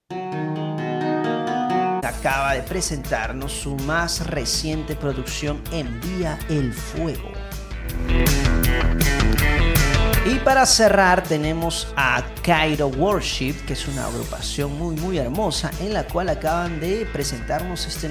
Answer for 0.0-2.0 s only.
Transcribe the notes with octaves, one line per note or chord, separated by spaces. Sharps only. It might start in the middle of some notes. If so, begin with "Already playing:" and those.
F#3
D#3
G#3
B2
D#4
A#3
B3
F#3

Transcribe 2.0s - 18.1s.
acaba de presentarnos su más reciente producción Envía el Fuego. Y para cerrar tenemos a Cairo Worship, que es una agrupación muy muy hermosa, en la cual acaban de presentarnos este